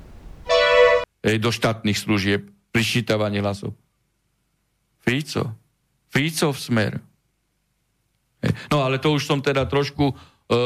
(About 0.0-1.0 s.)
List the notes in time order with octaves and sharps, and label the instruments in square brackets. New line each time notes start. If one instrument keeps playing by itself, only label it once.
[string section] B4 [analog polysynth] D5 E5 C#6